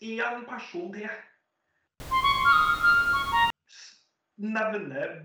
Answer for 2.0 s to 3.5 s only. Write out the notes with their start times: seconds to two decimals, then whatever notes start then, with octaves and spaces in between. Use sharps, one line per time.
2.11 C6
2.23 C#6
2.45 F6
2.53 D#6
2.83 F6
3.13 C#6
3.32 A#5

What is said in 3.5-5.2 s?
nevner